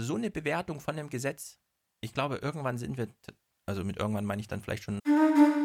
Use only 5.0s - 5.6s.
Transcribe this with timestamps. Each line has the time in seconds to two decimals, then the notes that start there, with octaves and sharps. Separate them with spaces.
5.06 D4
5.17 D#4
5.36 D4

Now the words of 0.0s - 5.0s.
so eine Bewertung von dem Gesetz. Ich glaube, irgendwann sind wir, also mit irgendwann meine ich dann vielleicht schon